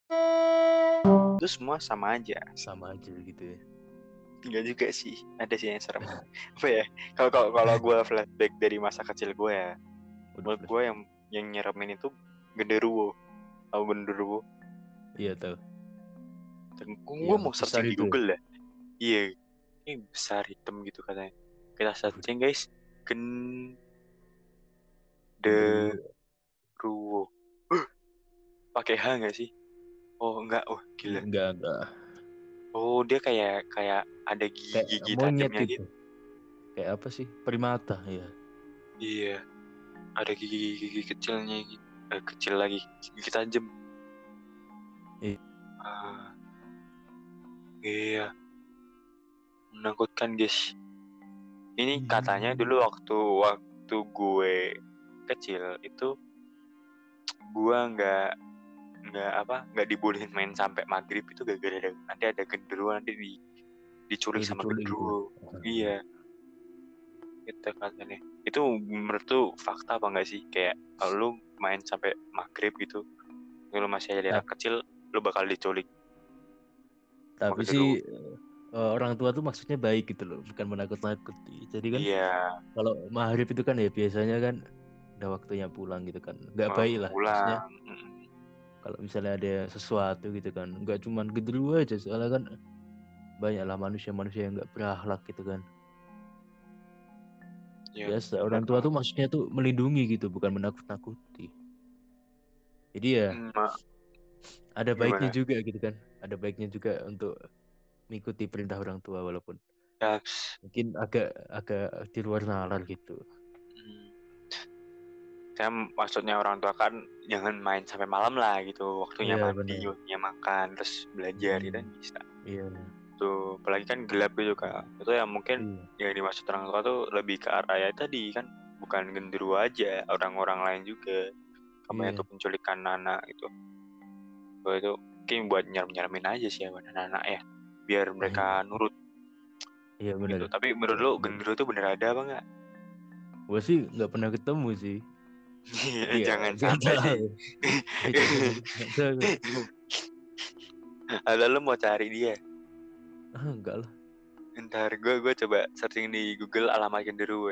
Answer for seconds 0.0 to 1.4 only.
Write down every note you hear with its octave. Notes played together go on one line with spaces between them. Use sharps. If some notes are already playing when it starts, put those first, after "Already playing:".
E4
G3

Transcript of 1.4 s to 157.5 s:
tuh semua sama aja. Sama aja gitu ya. Enggak juga sih. Ada sih yang serem. Apa ya? Kalau kalau kalau gue flashback dari masa kecil gue ya. Menurut gue yang yang nyeremin itu genderuwo. Tahu genderuwo? Iya dan gue Yang mau searching di ya? Google lah iya. Ini besar hitam gitu katanya. Kita searching guys gen deruwo Huh, pakai H nggak sih oh enggak oh gila Enggak enggak. oh dia kayak kayak ada Kayak gigi-gigi monyet tajamnya gitu. gitu Kayak apa sih? Primata ya. iya ada gigi-gigi kecilnya gitu eh, kecil lagi gigi tajam Iya. Ah. iya menakutkan guys ini Hmm. katanya dulu waktu waktu gue kecil itu gue nggak nggak apa nggak dibolehin main sampai maghrib itu gara-gara ada, nanti ada genderuwo nanti di diculik Oh, sama diculik gitu. genderuwo iya. Itu katanya. Itu menurut tuh fakta apa enggak sih? Kayak kalau lu main sampai maghrib gitu kalau masih ada anak kecil lu bakal diculik. Tapi sih eh, orang tua tuh maksudnya baik gitu loh, bukan menakut-nakuti. Jadi kan iya kalau maghrib itu kan ya biasanya kan udah waktunya pulang gitu kan. Nggak baik lah. Pulang kalau misalnya ada sesuatu gitu kan, nggak cuman genderuwo aja soalnya kan banyak lah manusia-manusia yang nggak berakhlak gitu kan. Ya, Biasa orang tua tuh maksudnya tuh melindungi gitu, bukan menakut-nakuti. Jadi ya mm, ma- ada baiknya Gimana? juga gitu kan. Ada baiknya juga untuk mengikuti perintah orang tua walaupun ya, mungkin agak agak di luar nalar gitu. Saya maksudnya orang tua kan jangan main sampai malam lah gitu waktunya Iya, mandi waktunya makan terus belajar gitu kan Hmm. bisa Iya. tuh apalagi kan gelap gitu kak itu yang mungkin iya. yang dimaksud orang tua tuh lebih ke arah ya tadi kan bukan genderuwo aja orang-orang lain juga kamu Iya. itu penculikan anak itu itu mungkin buat nyerem-nyeremin aja sih ya buat anak-anak ya biar mereka nurut Iya gitu benar. tapi menurut lo genderuwo tuh bener ada apa enggak Gue sih nggak pernah ketemu sih. Iya, jangan nggak sampai. Nggak ada lo mau cari dia Ah, enggak lah. ntar gue gue coba searching di Google alamat genderuwo